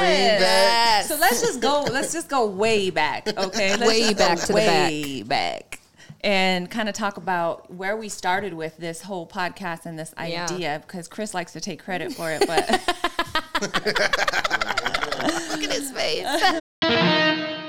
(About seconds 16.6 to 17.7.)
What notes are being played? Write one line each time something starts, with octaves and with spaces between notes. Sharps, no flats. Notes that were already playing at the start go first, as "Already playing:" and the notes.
E4
A#3
E4
F3
D#4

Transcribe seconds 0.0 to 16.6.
Lean back. Yes. So let's just go. Let's just go way back, okay? Let's Way just go back to the way back, and kind of talk about where we started with this whole podcast and this Yeah. idea. Because Chris likes to take credit for it, but Look at his face.